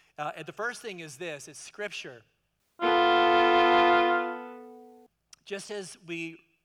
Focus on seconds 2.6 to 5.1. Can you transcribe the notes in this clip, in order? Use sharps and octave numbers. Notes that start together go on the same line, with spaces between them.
B3 F4 A4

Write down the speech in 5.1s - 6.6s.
Just as we